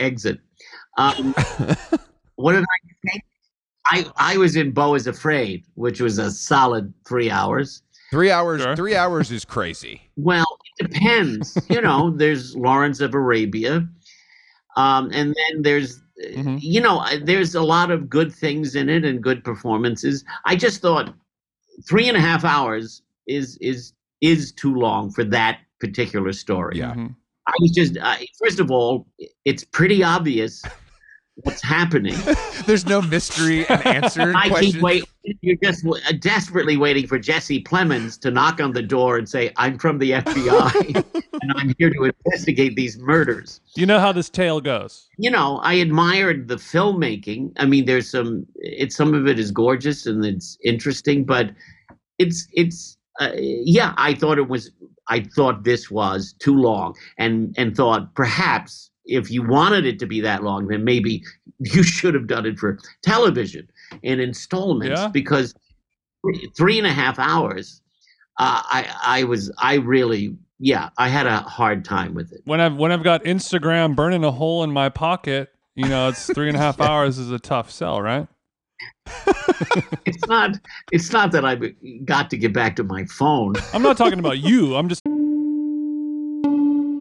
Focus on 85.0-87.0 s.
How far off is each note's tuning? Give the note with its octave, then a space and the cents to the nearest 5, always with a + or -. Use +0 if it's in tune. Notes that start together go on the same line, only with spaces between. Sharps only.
D4 +25
D4 -20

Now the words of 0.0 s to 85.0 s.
exit? Um, what did I think? I I was in Beau is Afraid, which was a solid three hours. Three hours. Sure. Three hours is crazy. Well, it depends. you know, there's Lawrence of Arabia, um, and then there's. Mhm. You know, there's a lot of good things in it and good performances. I just thought three and a half hours is is is too long for that particular story. Yeah. Mhm. I was just uh, first of all, it's pretty obvious what's happening. There's no mystery and answer. I questions. keep wait. You're just w- uh, desperately waiting for Jesse Plemons to knock on the door and say, "I'm from the FBI and I'm here to investigate these murders." You know how this tale goes. You know, I admired the filmmaking. I mean, there's some. It's some of it is gorgeous and it's interesting, but it's it's. Uh, yeah, I thought it was. I thought this was too long, and and thought perhaps if you wanted it to be that long, then maybe you should have done it for television in installments Yeah. because three and a half hours. Uh, I I was I really yeah I had a hard time with it. When I've when I've got Instagram burning a hole in my pocket, you know, it's three and a half hours is a tough sell, right? It's not it's not that I got to get back to my phone. I'm not talking about you. I'm just